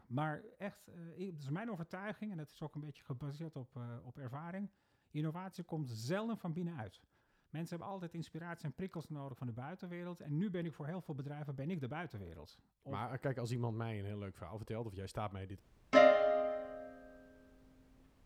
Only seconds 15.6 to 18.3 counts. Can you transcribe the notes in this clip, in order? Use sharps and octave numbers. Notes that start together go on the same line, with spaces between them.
C4 G#4 D5 D#5 F5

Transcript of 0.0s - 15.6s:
Maar echt, dat is mijn overtuiging, en dat is ook een beetje gebaseerd op, op ervaring. Innovatie komt zelden van binnenuit. Mensen hebben altijd inspiratie en prikkels nodig van de buitenwereld. En nu ben ik voor heel veel bedrijven ben ik de buitenwereld. Maar kijk, als iemand mij een heel leuk verhaal vertelt, of jij staat mij dit